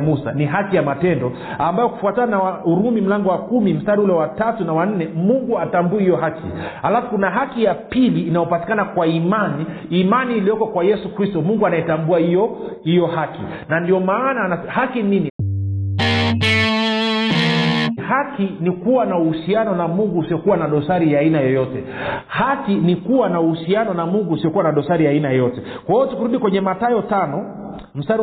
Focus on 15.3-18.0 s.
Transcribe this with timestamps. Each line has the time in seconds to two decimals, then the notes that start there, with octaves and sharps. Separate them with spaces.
15.39 G2
16.00 A#3 G4
16.42 A3
17.31 D#3 E3 A#3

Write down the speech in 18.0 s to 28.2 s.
Haki ni kuwa na uhusiano na mungu usiokuwa na dosari ya aina yoyote. Haki ni kuwa na uhusiano na mungu usiokuwa na dosari ya aina yoyote. Kwa hiyo tukirudi kwenye matayo tano mstari